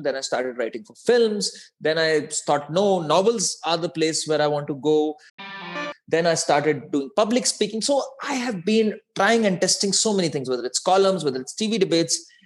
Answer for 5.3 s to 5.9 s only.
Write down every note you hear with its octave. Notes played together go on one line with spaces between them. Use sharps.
G3
F3
D4